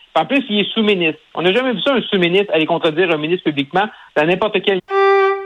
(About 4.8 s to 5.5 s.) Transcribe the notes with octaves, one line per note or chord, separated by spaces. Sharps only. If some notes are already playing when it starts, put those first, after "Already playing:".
G4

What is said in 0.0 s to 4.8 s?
En plus, il est sous-ministre. On n'a jamais vu ça, un sous-ministre, aller contredire un ministre publiquement dans n'importe quel